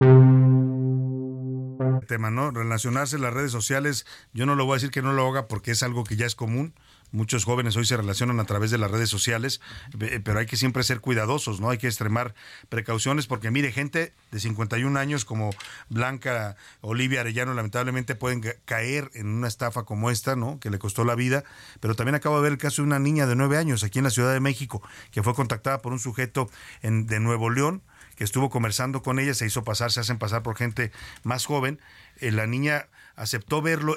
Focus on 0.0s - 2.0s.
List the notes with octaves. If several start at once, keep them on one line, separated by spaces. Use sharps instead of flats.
C3
C3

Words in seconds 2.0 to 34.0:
tema, ¿no? Relacionarse en las redes sociales, yo no lo voy a decir que no lo haga porque es algo que ya es común. Muchos jóvenes hoy se relacionan a través de las redes sociales, eh, pero hay que siempre ser cuidadosos, ¿no? Hay que extremar precauciones porque, mire, gente de 51 años como Blanca Olivia Arellano lamentablemente pueden ca- caer en una estafa como esta, ¿no? Que le costó la vida, pero también acabo de ver el caso de una niña de 9 años aquí en la Ciudad de México que fue contactada por un sujeto en, de Nuevo León que estuvo conversando con ella, se hizo pasar, se hacen pasar por gente más joven. Eh, la niña aceptó verlo,